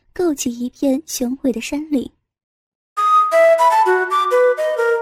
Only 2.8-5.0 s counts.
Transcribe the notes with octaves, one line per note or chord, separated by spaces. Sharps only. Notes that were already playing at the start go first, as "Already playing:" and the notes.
D#6
E5
B5
A5
F#4
D6
B4
D#5
A#4